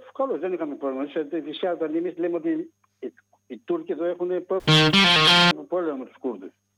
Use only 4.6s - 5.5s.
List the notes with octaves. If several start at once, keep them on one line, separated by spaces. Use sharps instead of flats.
D#3
G3
F3
D#3
F3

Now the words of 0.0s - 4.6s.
Καλώ δεν είχαμε πρόβλημα. Φυσικά όταν εμεί λέμε ότι οι, οι Τούρκοι εδώ έχουν